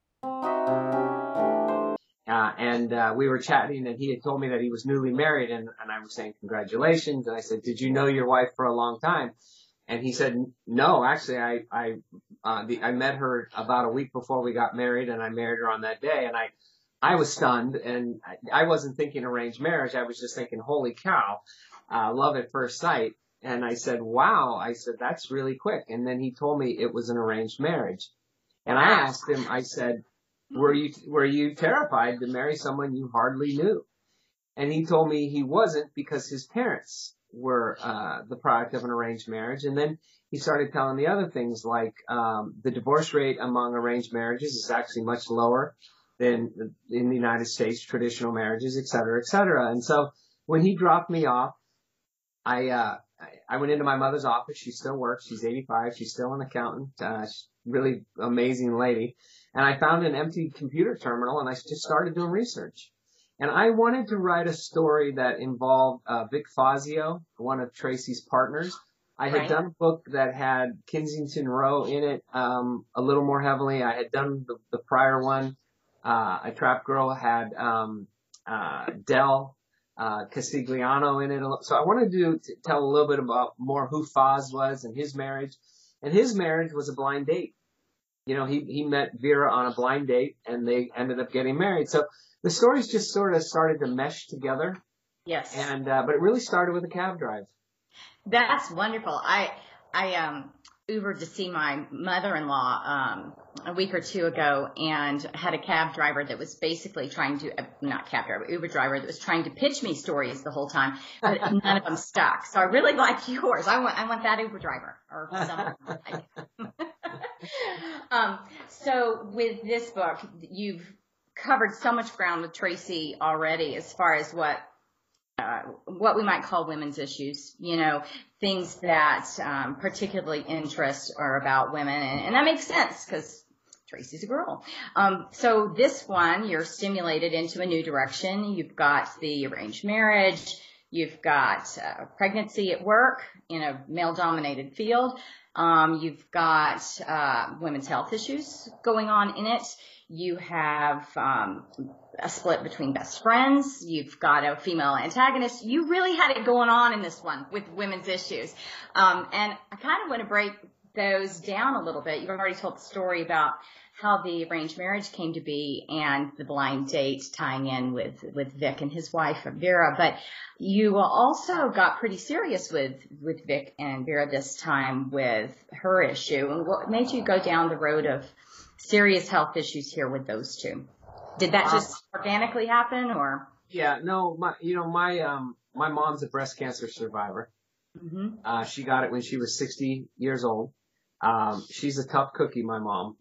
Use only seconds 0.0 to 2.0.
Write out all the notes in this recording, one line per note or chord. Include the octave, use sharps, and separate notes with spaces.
C4
D#4 F#4 D#5 E5
C3
C#4 G4
E3 A3 D4 G4
C5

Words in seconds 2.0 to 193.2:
uh, and uh, we were chatting, and he had told me that he was newly married, and, and I was saying congratulations, and I said, did you know your wife for a long time? And he said, no, actually, I I uh, the, I met her about a week before we got married, and I married her on that day, and I I was stunned, and I, wasn't thinking arranged marriage. I was just thinking, holy cow, uh, love at first sight. And I said, wow. I said, that's really quick. And then he told me it was an arranged marriage. And I asked him, I said, were you, were you terrified to marry someone you hardly knew? And he told me he wasn't because his parents were, uh, the product of an arranged marriage. And then he started telling me other things like, um, the divorce rate among arranged marriages is actually much lower than in the United States, traditional marriages, et cetera, et cetera. And so when he dropped me off, I, uh, I went into my mother's office. She still works. She's 85. She's still an accountant. Uh, really amazing lady. And I found an empty computer terminal and I just started doing research. And I wanted to write a story that involved uh, Vic Fazio, one of Tracy's partners. I had right. done a book that had Kensington Rowe in it um, a little more heavily. I had done the, the prior one uh, a Trapped Girl had um, uh, Del uh, Castigliano in it. So I wanted to, to tell a little bit about more who Faz was and his marriage. And his marriage was a blind date. You know, he, he met Vera on a blind date and they ended up getting married. So the stories just sort of started to mesh together. Yes. And, uh, but it really started with a cab drive. That's wonderful. I, I, um, Ubered to see my mother-in-law um, a week or two ago and had a cab driver that was basically trying to uh, not cab driver Uber driver that was trying to pitch me stories the whole time, but none of them stuck. So I really like yours. I want I want that Uber driver or something um, so with this book, you've covered so much ground with Tracy already as far as what uh, what we might call women's issues, you know, things that um, particularly interest or about women, and, and that makes sense because Tracy's a girl. Um, so this one, you're stimulated into a new direction. You've got the arranged marriage. You've got uh, pregnancy at work in a male-dominated field. Um, you've got uh, women's health issues going on in it. You have um, a split between best friends. You've got a female antagonist. You really had it going on in this one with women's issues. Um, and I kind of want to break those down a little bit. You've already told the story about how the arranged marriage came to be and the blind date tying in with, with Vic and his wife Vera. But you also got pretty serious with, with Vic and Vera this time with her issue. And what made you go down the road of serious health issues here with those two. Did that just uh, organically happen or? Yeah, no, my, you know, my, um, my mom's a breast cancer survivor. Mm-hmm. Uh, she got it when she was 60 years old. Um, she's a tough cookie, my mom.